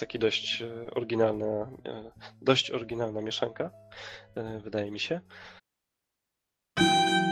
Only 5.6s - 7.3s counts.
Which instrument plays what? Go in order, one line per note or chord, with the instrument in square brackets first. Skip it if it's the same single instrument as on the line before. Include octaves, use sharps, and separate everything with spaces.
[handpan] E3 F#3 E4 [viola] G5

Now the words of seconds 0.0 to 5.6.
taki dość e, oryginalna, e, dość oryginalna mieszanka, e, wydaje mi się.